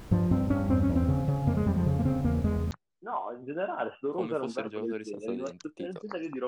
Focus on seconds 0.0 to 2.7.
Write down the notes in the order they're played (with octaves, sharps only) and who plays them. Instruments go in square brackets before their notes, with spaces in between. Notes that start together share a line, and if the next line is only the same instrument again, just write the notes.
[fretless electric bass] G2 F3
G2 C4
G2 C#4
E2 C4
C#4
E2
C4
C#3
C#3
F2 A#3
G#3
F2 G3
F3
C#3
A#3
C#3 C4
E2 A#3
E2 G#3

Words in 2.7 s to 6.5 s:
No, in generale, se dovrò Come usare un giocatori senza denti, genere io dirò.